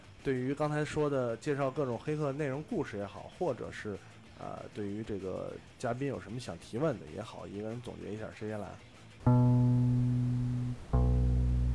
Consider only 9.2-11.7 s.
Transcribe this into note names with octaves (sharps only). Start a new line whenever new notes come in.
B2
B1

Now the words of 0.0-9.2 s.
对于刚才说的介绍各种黑客内容故事也好，或者是呃对于这个嘉宾有什么想提问的也好，一个人总结一下，谁先来？